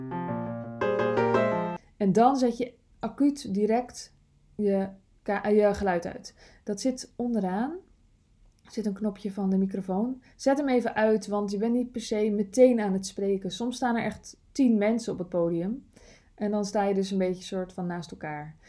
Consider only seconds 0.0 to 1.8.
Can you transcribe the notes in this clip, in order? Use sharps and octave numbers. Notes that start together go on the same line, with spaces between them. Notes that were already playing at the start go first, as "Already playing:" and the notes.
Already playing: C3
F3
A#2
A#2
A#2
G3 G#4 C5
A#2 G#4 C5
A#2 G4 A#4
G#3 C5 E5
F3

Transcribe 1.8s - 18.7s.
En dan zet je acuut direct je je geluid uit. Dat zit onderaan. Zit een knopje van de microfoon. Zet hem even uit, want je bent niet per se meteen aan het spreken. Soms staan er echt tien mensen op het podium. En dan sta je dus een beetje soort van naast elkaar.